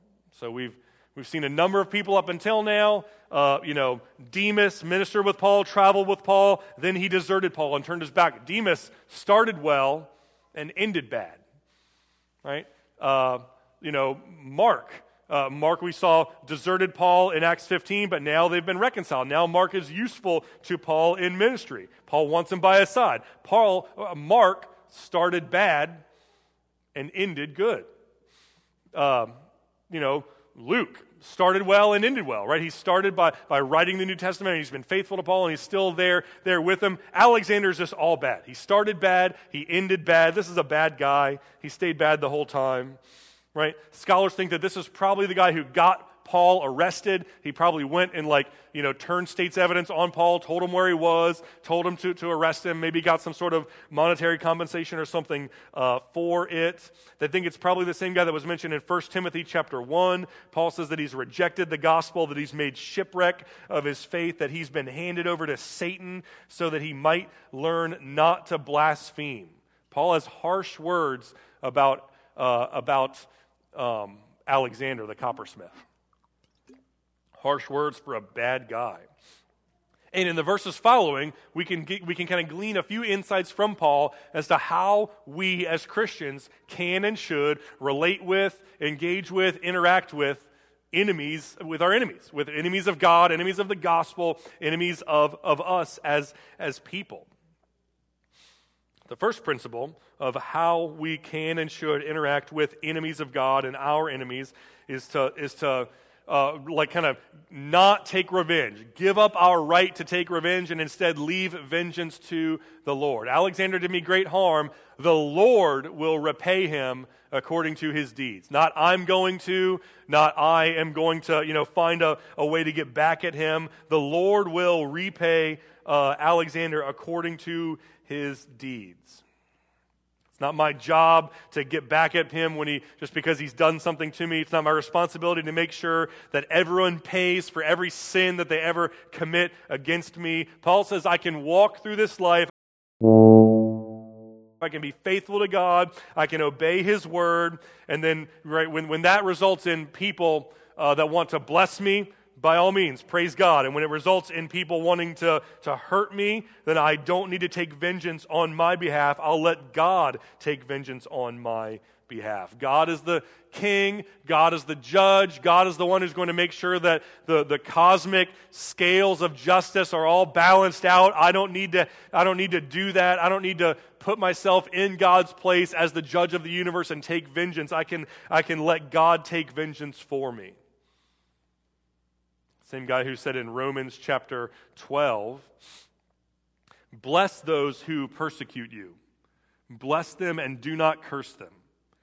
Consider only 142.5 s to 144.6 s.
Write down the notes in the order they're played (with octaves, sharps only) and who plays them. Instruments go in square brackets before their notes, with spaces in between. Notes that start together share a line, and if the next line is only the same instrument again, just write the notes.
[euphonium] A2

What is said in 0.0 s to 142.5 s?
So we've, We've seen a number of people up until now. Uh, you know, Demas ministered with Paul, traveled with Paul, then he deserted Paul and turned his back. Demas started well and ended bad. Right? Uh, you know, Mark. Uh, Mark, we saw, deserted Paul in Acts 15, but now they've been reconciled. Now Mark is useful to Paul in ministry. Paul wants him by his side. Paul, uh, Mark started bad and ended good. Um, you know, Luke started well and ended well, right? He started by, by writing the New Testament and he's been faithful to Paul and he's still there, there with him. Alexander's just all bad. He started bad. He ended bad. This is a bad guy. He stayed bad the whole time, right? Scholars think that this is probably the guy who got Paul arrested. He probably went and, like, you know, turned state's evidence on Paul, told him where he was, told him to, to arrest him, maybe got some sort of monetary compensation or something uh, for it. They think it's probably the same guy that was mentioned in 1 Timothy chapter 1. Paul says that he's rejected the gospel, that he's made shipwreck of his faith, that he's been handed over to Satan so that he might learn not to blaspheme. Paul has harsh words about, uh, about um, Alexander the coppersmith. Harsh words for a bad guy. And in the verses following, we can, get, we can kind of glean a few insights from Paul as to how we as Christians can and should relate with, engage with, interact with enemies, with our enemies, with enemies of God, enemies of the gospel, enemies of, of us as, as people. The first principle of how we can and should interact with enemies of God and our enemies is to, is to uh, like kind of not take revenge, give up our right to take revenge, and instead leave vengeance to the Lord. Alexander did me great harm. The Lord will repay him according to his deeds. Not I'm going to, not I am going to, you know, find a, a way to get back at him. The Lord will repay uh, Alexander according to his deeds. Not my job to get back at him when he, just because he's done something to me. It's not my responsibility to make sure that everyone pays for every sin that they ever commit against me. Paul says I can walk through this life.